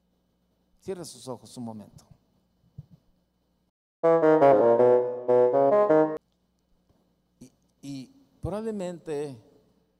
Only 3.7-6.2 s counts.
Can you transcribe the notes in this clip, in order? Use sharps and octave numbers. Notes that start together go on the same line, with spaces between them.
E3
D#3
C#3
G#2
A#2
B2
B2
C#3
G#3
D#3